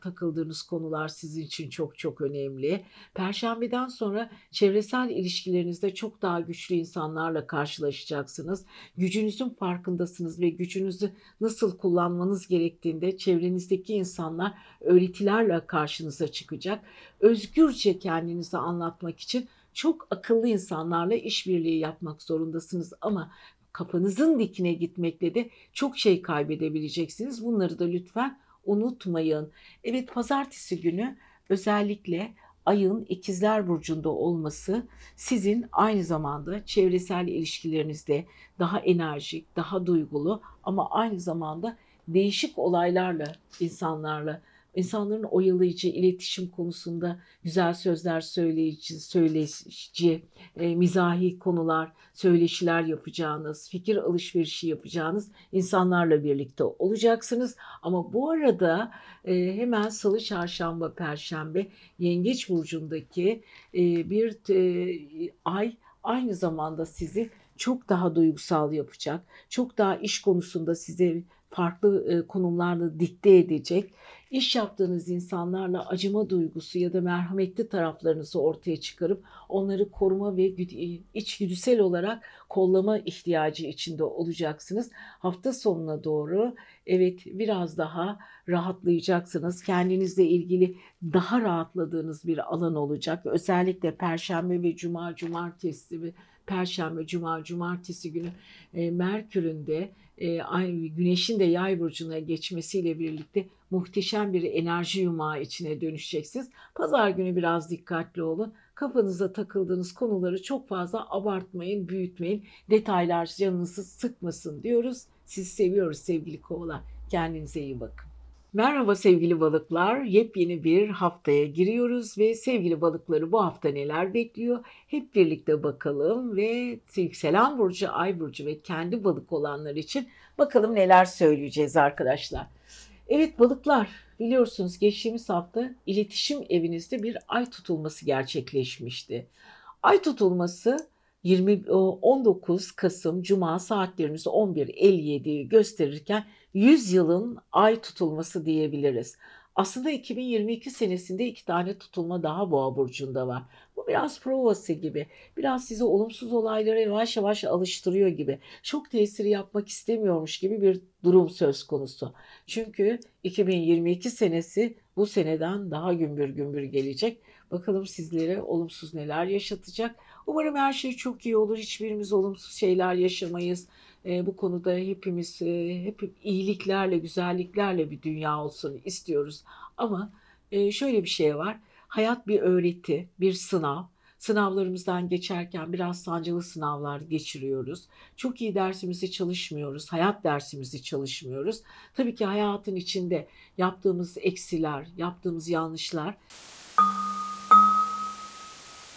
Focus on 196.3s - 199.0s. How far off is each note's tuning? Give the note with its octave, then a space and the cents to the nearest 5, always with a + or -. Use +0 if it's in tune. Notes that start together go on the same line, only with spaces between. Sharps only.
D#6 -15
D#6 +35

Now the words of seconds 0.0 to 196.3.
takıldığınız konular sizin için çok çok önemli. Perşembeden sonra çevresel ilişkilerinizde çok daha güçlü insanlarla karşılaşacaksınız. Gücünüzün farkındasınız ve gücünüzü nasıl kullanmanız gerektiğinde çevrenizdeki insanlar öğretilerle karşınıza çıkacak. Özgürce kendinizi anlatmak için çok akıllı insanlarla işbirliği yapmak zorundasınız ama kafanızın dikine gitmekle de çok şey kaybedebileceksiniz. Bunları da lütfen unutmayın. Evet pazartesi günü özellikle ayın ikizler burcunda olması sizin aynı zamanda çevresel ilişkilerinizde daha enerjik, daha duygulu ama aynı zamanda değişik olaylarla, insanlarla insanların oyalayıcı, iletişim konusunda güzel sözler söyleyici, söyleyici, e, mizahi konular, söyleşiler yapacağınız, fikir alışverişi yapacağınız insanlarla birlikte olacaksınız. Ama bu arada e, hemen salı, çarşamba, perşembe Yengeç Burcu'ndaki e, bir e, ay aynı zamanda sizi çok daha duygusal yapacak. Çok daha iş konusunda size farklı e, konumlarla dikte edecek. İş yaptığınız insanlarla acıma duygusu ya da merhametli taraflarınızı ortaya çıkarıp onları koruma ve içgüdüsel olarak kollama ihtiyacı içinde olacaksınız. Hafta sonuna doğru evet biraz daha rahatlayacaksınız. Kendinizle ilgili daha rahatladığınız bir alan olacak. Özellikle perşembe ve cuma, cumartesi Perşembe, Cuma, Cumartesi günü e, Merkür'ün de e, Güneş'in de Yay burcuna geçmesiyle birlikte muhteşem bir enerji yumağı içine dönüşeceksiniz. Pazar günü biraz dikkatli olun. Kafanıza takıldığınız konuları çok fazla abartmayın, büyütmeyin. Detaylar canınızı sıkmasın diyoruz. Sizi seviyoruz sevgili kovalar. Kendinize iyi bakın. Merhaba sevgili balıklar. Yepyeni bir haftaya giriyoruz ve sevgili balıkları bu hafta neler bekliyor? Hep birlikte bakalım ve yükselen burcu, ay burcu ve kendi balık olanlar için bakalım neler söyleyeceğiz arkadaşlar. Evet balıklar biliyorsunuz geçtiğimiz hafta iletişim evinizde bir ay tutulması gerçekleşmişti. Ay tutulması 20 19 Kasım Cuma saatlerimiz 11.57'yi gösterirken 100 yılın ay tutulması diyebiliriz. Aslında 2022 senesinde iki tane tutulma daha boğa burcunda var. Bu biraz provası gibi. Biraz sizi olumsuz olaylara yavaş yavaş alıştırıyor gibi. Çok tesiri yapmak istemiyormuş gibi bir durum söz konusu. Çünkü 2022 senesi bu seneden daha gümbür gümbür gelecek. Bakalım sizlere olumsuz neler yaşatacak. Umarım her şey çok iyi olur. Hiçbirimiz olumsuz şeyler yaşamayız. E, bu konuda hepimiz e, hep iyiliklerle, güzelliklerle bir dünya olsun istiyoruz. Ama e, şöyle bir şey var. Hayat bir öğreti, bir sınav. Sınavlarımızdan geçerken biraz sancılı sınavlar geçiriyoruz. Çok iyi dersimizi çalışmıyoruz, hayat dersimizi çalışmıyoruz. Tabii ki hayatın içinde yaptığımız eksiler, yaptığımız yanlışlar